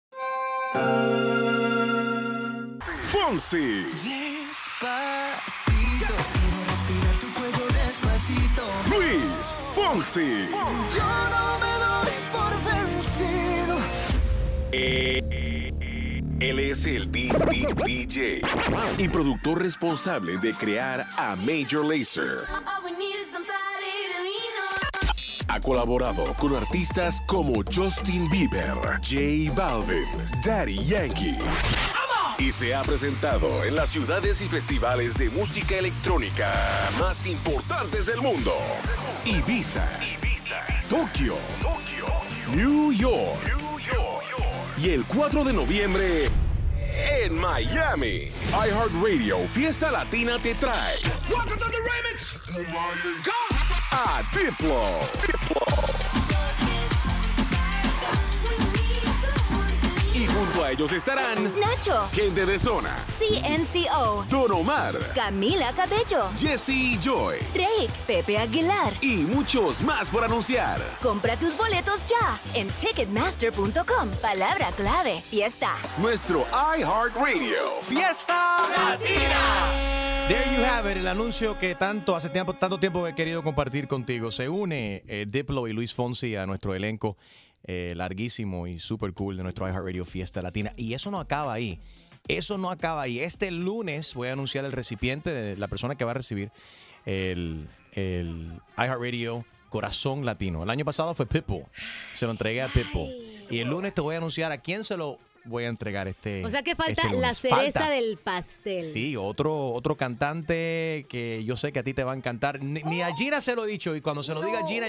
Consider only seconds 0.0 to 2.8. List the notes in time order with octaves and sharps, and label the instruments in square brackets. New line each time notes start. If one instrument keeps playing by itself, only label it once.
[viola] C5 G5
[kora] C3 [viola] A#3 F5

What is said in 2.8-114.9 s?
Fonsi. Despacito, quiero respirar tu cuello despacito. Luis Fonsi. Yo no me doy por vencido. Él es el D- D- DJ y productor responsable de crear a Major Lazer. ha colaborado con artistas como Justin Bieber, J Balvin, Daddy Yankee. Y se ha presentado en las ciudades y festivales de música electrónica más importantes del mundo. Ibiza, Tokio, New York. Y el 4 de noviembre en Miami. iHeartRadio Fiesta Latina te trae a Diplo. Y junto a ellos estarán Nacho, gente de zona, CNCO, Don Omar, Camila Cabello, Jesse Joy Drake, Pepe Aguilar. y muchos más por anunciar. Compra tus boletos ya en ticketmaster.com. Palabra clave, fiesta. Nuestro iHeartRadio Fiesta Latina. There you have it, el anuncio que tanto hace tiempo, tanto tiempo he querido compartir contigo. Se une eh, Diplo y Luis Fonsi a nuestro elenco eh, larguísimo y super cool de nuestro iHeartRadio Fiesta Latina. Y eso no acaba ahí. Eso no acaba ahí. Este lunes voy a anunciar el recipiente de la persona que va a recibir el, el iHeartRadio Corazón Latino. El año pasado fue Pitbull. Se lo entregué a Pitbull. Y el lunes te voy a anunciar a quién se lo voy a entregar este O sea que falta este la cereza Falta. del pastel. Sí, otro, otro cantante que yo sé que a ti te va a encantar. Ni, ni a Gina se lo he dicho y cuando se lo diga a Gina